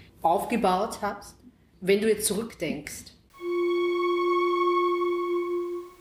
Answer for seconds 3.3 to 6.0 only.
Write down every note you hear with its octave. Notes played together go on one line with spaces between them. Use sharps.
F4 C#6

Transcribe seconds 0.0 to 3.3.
aufgebaut hast. Wenn du jetzt zurückdenkst,